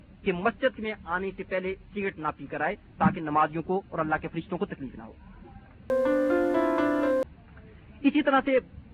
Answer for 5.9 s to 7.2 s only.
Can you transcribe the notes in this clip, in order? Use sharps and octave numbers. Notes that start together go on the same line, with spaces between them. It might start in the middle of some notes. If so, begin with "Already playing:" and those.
Already playing: B3 C4
D4
F4
E4
D4
C4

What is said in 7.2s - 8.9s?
اسی طرح سے